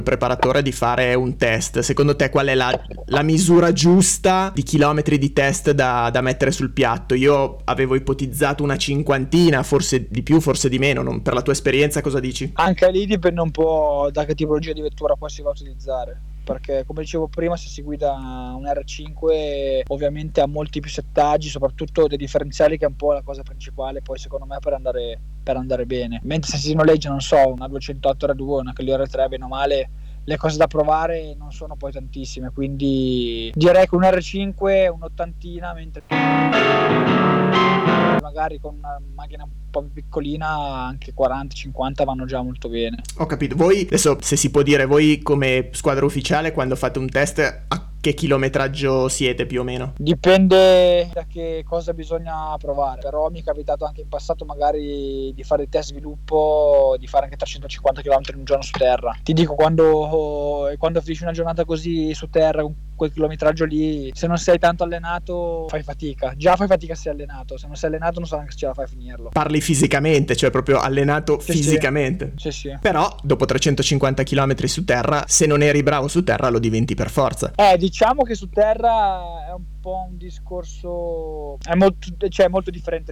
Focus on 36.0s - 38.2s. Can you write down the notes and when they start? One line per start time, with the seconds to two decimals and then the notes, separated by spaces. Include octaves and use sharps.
36.11 D#3 B3 C#4
36.52 F#4 G#4 A4 C#5 E5 F5
36.89 B2 D#3 F3
37.06 D3 F#3 A#3
37.52 F#3 G4 A4 C6
37.86 E3 F3 G#3 A#3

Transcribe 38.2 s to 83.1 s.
magari con una macchina un po' più piccolina anche 40-50 vanno già molto bene. Ho capito. Voi adesso se si può dire voi come squadra ufficiale quando fate un test a che chilometraggio siete più o meno? Dipende da che cosa bisogna provare, però mi è capitato anche in passato magari di fare il test sviluppo, di fare anche 350 km in un giorno su terra. Ti dico, quando, quando finisci una giornata così su terra, con quel chilometraggio lì, se non sei tanto allenato fai fatica. Già fai fatica se sei allenato, se non sei allenato non so neanche se ce la fai a finirlo. Parli fisicamente, cioè proprio allenato sì, fisicamente. Sì. sì, sì. Però dopo 350 km su terra, se non eri bravo su terra lo diventi per forza. Eh, diciamo che su terra è un po' un discorso è molto, cioè, molto differente